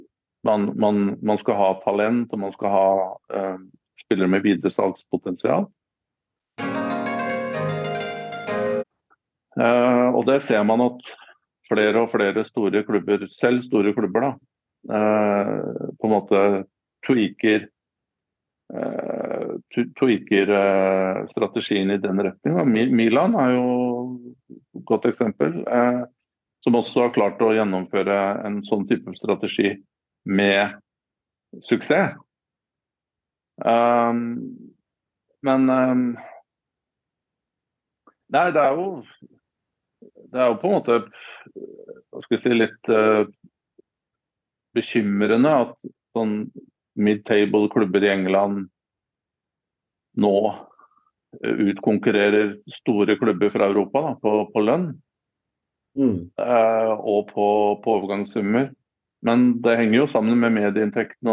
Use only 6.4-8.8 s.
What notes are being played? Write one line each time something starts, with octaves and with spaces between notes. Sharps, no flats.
A#2 G3 C#4
D#4
F4
C#5
C5
C#5
G#2 D#3 G#3 D#5
F5
F5
G5
F5
F5
A#2 F3 G#3 D#5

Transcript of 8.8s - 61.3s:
Eh, og det ser man at flere og flere store klubber, selv store klubber, da, uh, på en måte tweaker, tweaker strategien i den retninga. Milan er jo et godt eksempel, som også har klart å gjennomføre en sånn type strategi med suksess. Um, men um, Nei, det er jo Det er jo på en måte hva skal jeg si, litt uh, bekymrende at sånn mid-table-klubber i England nå utkonkurrerer store klubber fra Europa da, på, på lønn. Mm. Eh, og på, på overgangssummer. Men det henger jo sammen med medieinntektene